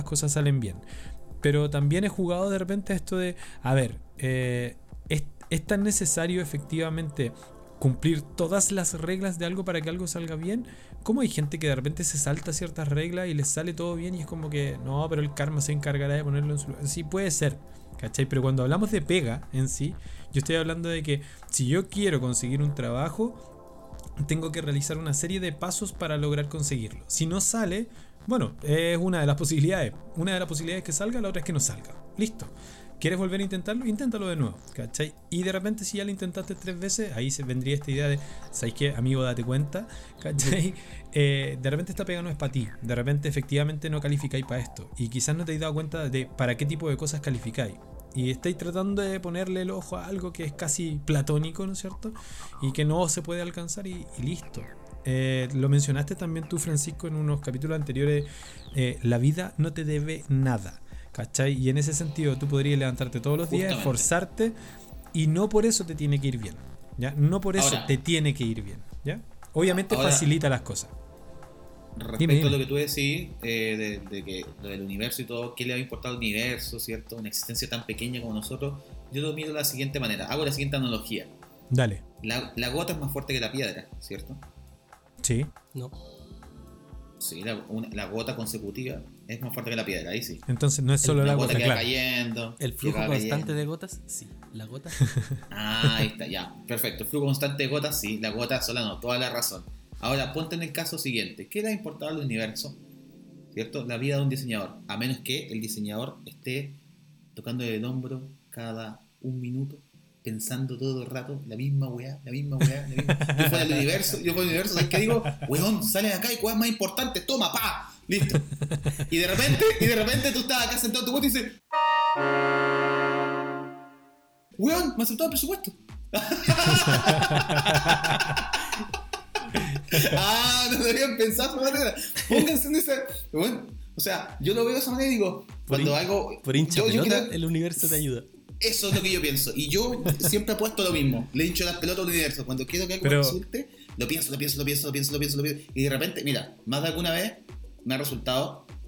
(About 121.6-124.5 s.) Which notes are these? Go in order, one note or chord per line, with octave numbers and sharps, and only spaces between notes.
D5 D#5 A#5
C#3 D4 F4